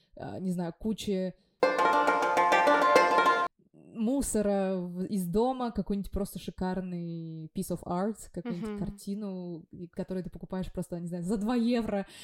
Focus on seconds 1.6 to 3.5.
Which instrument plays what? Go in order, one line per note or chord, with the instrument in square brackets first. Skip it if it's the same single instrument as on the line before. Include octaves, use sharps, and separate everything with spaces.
[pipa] D4 [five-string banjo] C5
[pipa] F3
[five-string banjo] A#4
[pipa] D4
[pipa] F3 [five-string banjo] A#4
[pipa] F3
F3
[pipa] F3 [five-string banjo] G4
[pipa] D4
[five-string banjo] A#4
[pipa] F4
[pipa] F3 [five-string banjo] C5
[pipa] F4
[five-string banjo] A#4
[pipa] F4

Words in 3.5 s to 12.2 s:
мусора из дома, какой-нибудь просто шикарный piece of art, какую-нибудь uh-huh. картину, которую ты покупаешь просто, не знаю, за 2 евро